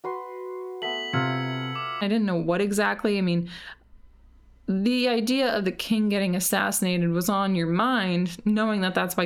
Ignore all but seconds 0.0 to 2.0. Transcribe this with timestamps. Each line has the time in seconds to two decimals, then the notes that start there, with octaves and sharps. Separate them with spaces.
0.04 F#4 B4 C6
0.82 A3 B3 B6 F#7
1.13 C3 F4 E6 G#6 C#7
1.75 D6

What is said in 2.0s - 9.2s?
I didn't know what exactly. I mean, the idea of the king getting assassinated was on your mind, knowing that that's why